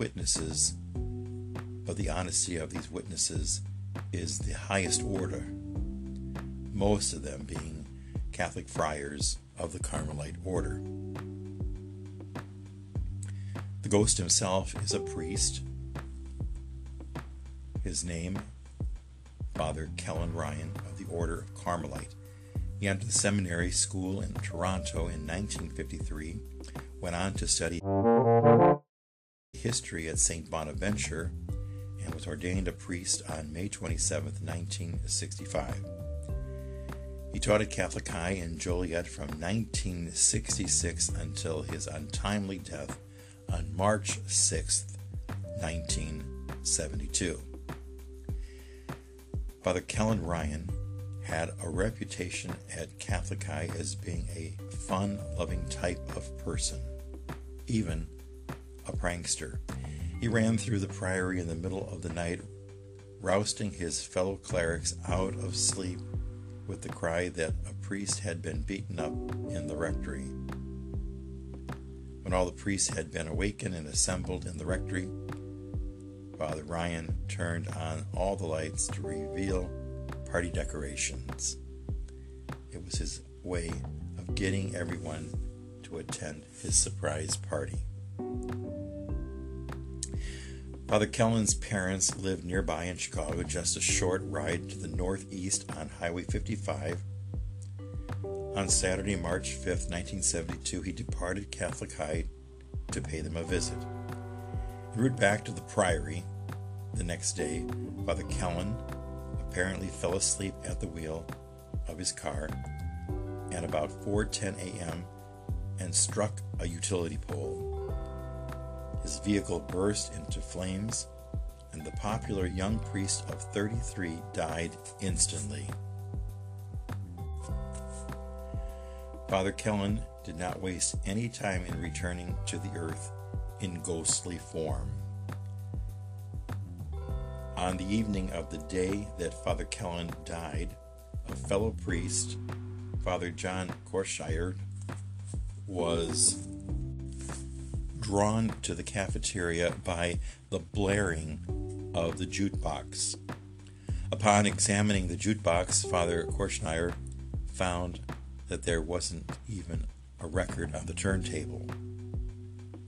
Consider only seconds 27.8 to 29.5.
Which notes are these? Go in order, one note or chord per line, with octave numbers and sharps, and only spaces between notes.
G2
A#2
C3
A#2
A#2 D3
D3 F3